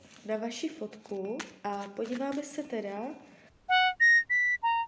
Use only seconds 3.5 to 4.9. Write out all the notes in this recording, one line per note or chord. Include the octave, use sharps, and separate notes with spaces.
F#5
A#6
B6
A#5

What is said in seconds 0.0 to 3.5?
na vaši fotku a podíváme se teda